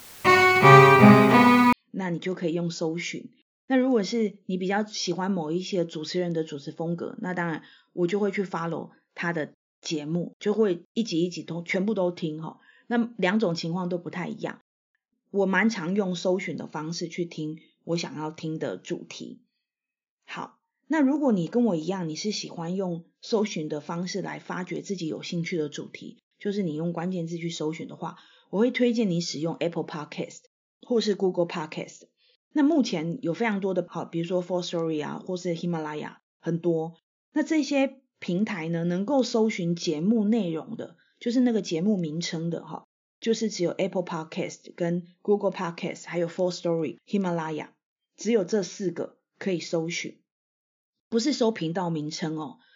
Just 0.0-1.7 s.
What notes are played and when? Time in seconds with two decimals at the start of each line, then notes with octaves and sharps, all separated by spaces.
0.25 F#4
0.61 C#3 G4
0.98 C3 G#3
1.29 B3